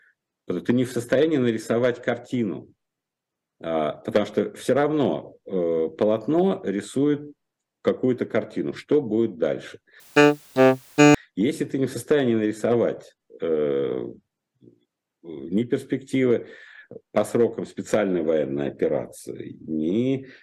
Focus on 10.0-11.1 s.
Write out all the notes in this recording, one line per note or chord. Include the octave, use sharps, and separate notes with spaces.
D3
C3
D3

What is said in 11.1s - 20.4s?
Если ты не в состоянии нарисовать э, ни перспективы по срокам специальной военной операции, ни